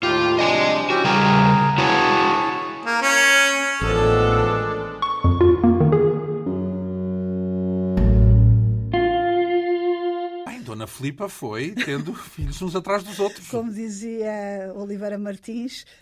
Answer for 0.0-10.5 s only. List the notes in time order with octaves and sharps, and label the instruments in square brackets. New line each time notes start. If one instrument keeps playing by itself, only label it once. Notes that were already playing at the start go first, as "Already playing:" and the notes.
[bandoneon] D#2 A2 G4 [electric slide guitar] F4
[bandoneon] C3 F3 D4 [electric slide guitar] D#5 G#5
[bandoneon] E3 C#4 G4 [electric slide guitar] F#4
[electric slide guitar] C#3 G3 G5 [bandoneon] G#4 A#4
[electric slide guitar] E4 F#4 B4 [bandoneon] G#4 C#5 A5
[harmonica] A#3
C#4
[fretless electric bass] A1 [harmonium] D#3 F3 B3 [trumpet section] G#3 D4 [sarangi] A4
[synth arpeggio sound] C#6
F2
F4
A#3
D#3
G#4
[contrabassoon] F#2
[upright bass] A1
[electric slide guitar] F4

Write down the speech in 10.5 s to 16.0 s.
Bem, Dona Filipa foi tendo filhos uns atrás dos outros. Como dizia Oliveira Martins,